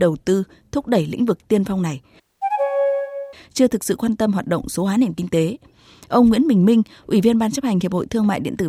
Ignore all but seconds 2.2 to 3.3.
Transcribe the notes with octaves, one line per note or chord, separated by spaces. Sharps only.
G5
G#5
C#5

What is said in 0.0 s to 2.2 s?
đầu tư, thúc đẩy lĩnh vực tiên phong này,